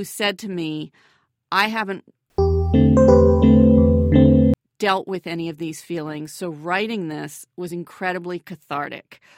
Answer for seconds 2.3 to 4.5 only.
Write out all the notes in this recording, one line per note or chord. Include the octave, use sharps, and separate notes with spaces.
E2 G4
D3 A3 C4
C5
E2 G4 B4
D3 A3 C4
E2
D3 A3 C4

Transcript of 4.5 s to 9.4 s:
dealt with any of these feelings, so writing this was incredibly cathartic.